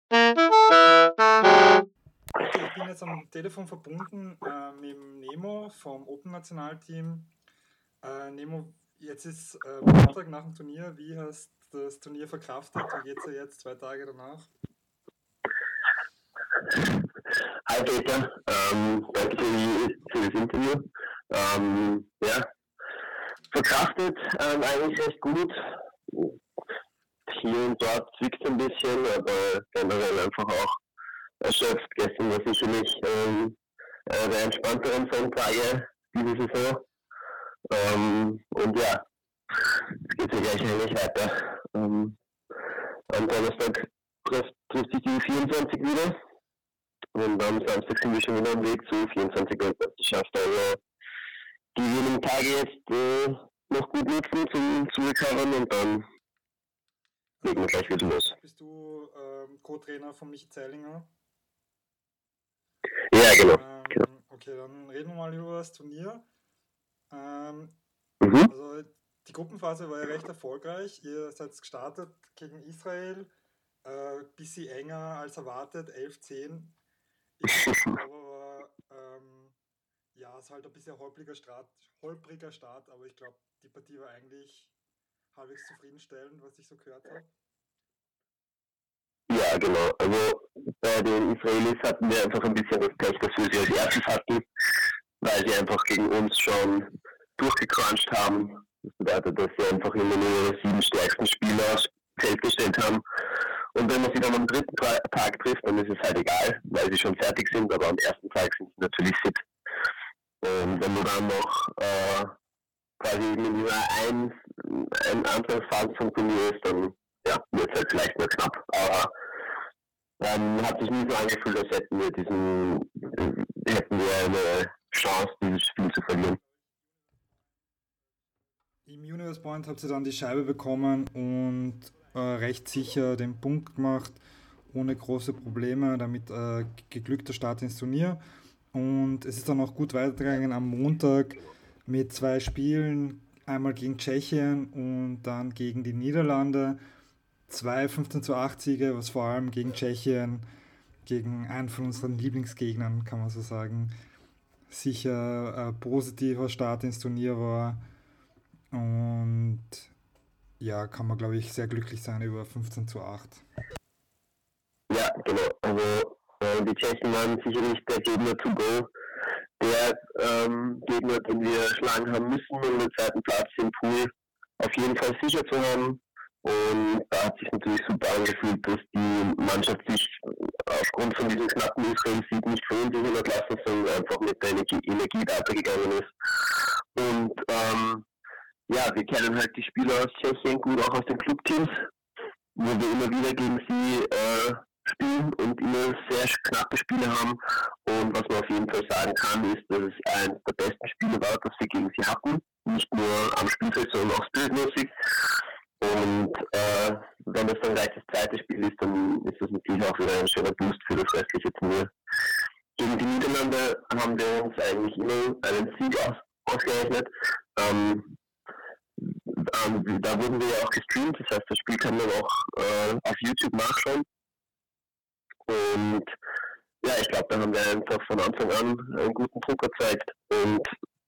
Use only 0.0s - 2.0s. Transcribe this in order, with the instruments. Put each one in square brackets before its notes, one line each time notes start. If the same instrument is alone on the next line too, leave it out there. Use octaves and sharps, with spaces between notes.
[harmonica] A#3
E4
A4
E4 B4 E5
A3
F#3 G#3 G4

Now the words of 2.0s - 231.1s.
Ich bin jetzt am Telefon verbunden äh, mit Nemo vom Open Nationalteam. Äh, Nemo, jetzt ist äh, Montag nach dem Turnier. Wie hast du das Turnier verkraftet? Wie geht es dir jetzt zwei Tage danach? Hi Peter, ähm, danke für, für das Interview. Ähm, ja, verkraftet ähm, eigentlich recht gut. Hier und dort zwickt ein bisschen, aber generell einfach auch erschöpft. Gestern war sicherlich ähm, äh, der entspannteren Sonntage diese Saison. Ähm, und ja, es geht ja gleich eigentlich weiter. Ähm, am Donnerstag trifft, trifft sich die 24 wieder. Und am Samstag sind wir schon wieder am Weg zu 24 Weltmeisterschaft. Also die wenigen Tage jetzt äh, noch gut nutzen zum zu recovern und dann legen wir gleich wieder los. Bist du ähm, Co-Trainer von Michi Zeilinger? Ja, genau. Ähm, genau. Okay, dann reden wir mal über das Turnier. Ähm, mhm. Also die Gruppenphase war ja recht erfolgreich. Ihr seid gestartet gegen Israel, äh, bisschen enger als erwartet, 11-10. Aber, ähm, ja, es ist halt ein bisschen holpriger Start, holpriger Start, aber ich glaube, die Partie war eigentlich halbwegs zufriedenstellend, was ich so gehört habe. Ja, genau. Also bei den Israelis hatten wir einfach ein bisschen das Pech, dass wir sie als erstes hatten, weil sie einfach gegen uns schon durchgecruncht haben. Das bedeutet, dass sie einfach immer nur ihre sieben stärksten Spieler aufs Feld gestellt haben und wenn man sie dann am dritten Tag trifft, dann ist es halt egal, weil sie schon fertig sind, aber am ersten Tag sind sie natürlich fit. Und wenn du dann noch äh, quasi mit nur ein, ein Anfangsphase vom Turnier ist, dann ja, wird es halt vielleicht nur knapp. Aber ähm, hat sich nie so angefühlt, als hätten wir diesen, hätten wir eine Chance, dieses Spiel zu verlieren. Im Universe Point habt ihr dann die Scheibe bekommen und äh, recht sicher den Punkt gemacht, ohne große Probleme, damit äh, geglückter Start ins Turnier. Und es ist dann auch gut weitergegangen am Montag mit zwei Spielen, einmal gegen Tschechien und dann gegen die Niederlande. Zwei 15 zu 8 Siege, was vor allem gegen Tschechien, gegen einen von unseren Lieblingsgegnern, kann man so sagen, sicher ein positiver Start ins Turnier war. Und ja, kann man, glaube ich, sehr glücklich sein über 15 zu 8. Ja, genau. Also äh, die Tschechen waren sicherlich der Gegner to go. Der ähm, Gegner, den wir schlagen haben müssen, um den zweiten Platz im Pool auf jeden Fall sicher zu haben. Und da hat sich natürlich super angefühlt, dass die Mannschaft sich aufgrund von diesem knappen Israel-Sieg nicht verunsichern hat lassen, sondern einfach mit der Energie, Energie weitergegangen ist. Und ähm, ja, wir kennen halt die Spieler aus Tschechien gut, auch aus den Clubteams, wo wir immer wieder gegen sie äh, spielen und immer sehr knappe Spiele haben. Und was man auf jeden Fall sagen kann, ist, dass es eines der besten Spiele war, das wir gegen sie hatten. Nicht nur am Spielfeld, sondern auch spielmäßig. Und äh, wenn das dann gleich das zweite Spiel ist, dann ist das natürlich auch wieder ein schöner Boost für das restliche Turnier. Gegen die Niederlande haben wir uns eigentlich immer einen Sieg aus, ausgerechnet. Ähm, ähm, da wurden wir ja auch gestreamt, das heißt, das Spiel kann man auch äh, auf YouTube nachschauen. Und ja, ich glaube, da haben wir einfach von Anfang an einen guten Druck gezeigt und